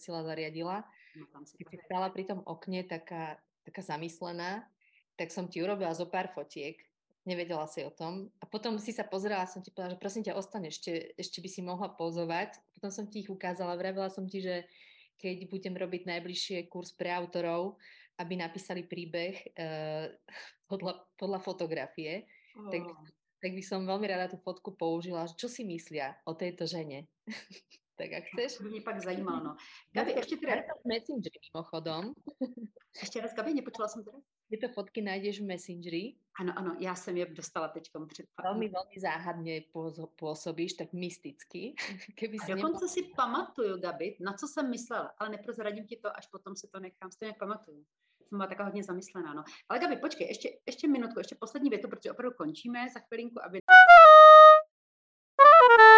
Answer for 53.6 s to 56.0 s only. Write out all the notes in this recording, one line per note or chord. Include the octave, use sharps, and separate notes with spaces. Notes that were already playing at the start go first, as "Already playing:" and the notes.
F#5
F5
E5
D#5
C#5
D5
E5
B4
A#4
A4